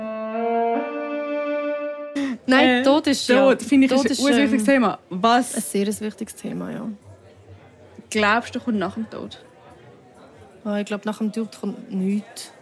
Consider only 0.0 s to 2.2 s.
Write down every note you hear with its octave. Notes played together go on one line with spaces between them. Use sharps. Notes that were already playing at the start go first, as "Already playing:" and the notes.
Already playing: A3
A#3
D4